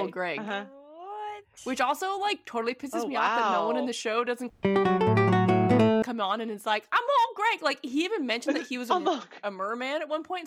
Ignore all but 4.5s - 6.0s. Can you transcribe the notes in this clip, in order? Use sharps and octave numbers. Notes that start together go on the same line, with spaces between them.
G3
G4
F#3 F#4
A4
A2
G4
F#3 F#4
A2 F#4
A2 B3
A3